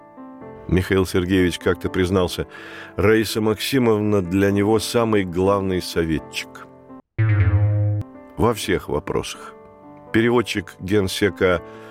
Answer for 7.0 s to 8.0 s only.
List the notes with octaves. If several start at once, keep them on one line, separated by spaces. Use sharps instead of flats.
A2
G#2
F2
G#2